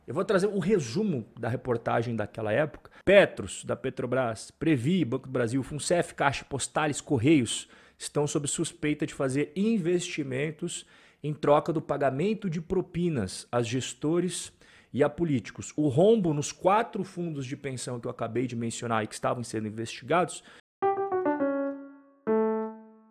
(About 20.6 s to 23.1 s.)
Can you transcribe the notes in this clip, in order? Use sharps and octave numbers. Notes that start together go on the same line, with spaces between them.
G4
G4
F#4
D4
C#4
A3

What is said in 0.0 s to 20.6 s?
Eu vou trazer o um resumo da reportagem daquela época. Petros, da Petrobras, Previ, Banco do Brasil, Funcef, Caixa Postales, Correios estão sob suspeita de fazer investimentos em troca do pagamento de propinas a gestores e a políticos. O rombo nos quatro fundos de pensão que eu acabei de mencionar e que estavam sendo investigados